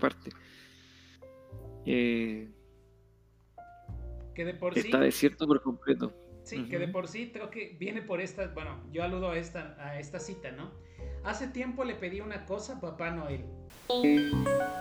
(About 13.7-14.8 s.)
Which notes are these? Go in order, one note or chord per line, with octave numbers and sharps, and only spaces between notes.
B3
D3
G6
C2
C#5
F#5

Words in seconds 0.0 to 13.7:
parte. Eh, que de por Está desierto por completo. Sí, que de por sí creo que viene por esta, bueno, yo aludo a esta, a esta cita, ¿no? Hace tiempo le pedí una cosa a Papá Noel,